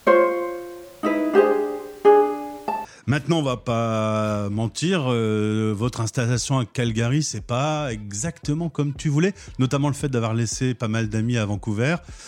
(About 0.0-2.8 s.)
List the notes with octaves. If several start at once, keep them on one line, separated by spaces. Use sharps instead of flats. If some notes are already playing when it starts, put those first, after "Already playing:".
F4 C5 C#5
D#4 E4 B4
D4 G4 G#4 C5
D4 G#4
A5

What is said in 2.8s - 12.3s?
Maintenant, on va pas mentir, euh, votre installation à Calgary, c'est pas exactement comme tu voulais, notamment le fait d'avoir laissé pas mal d'amis à Vancouver.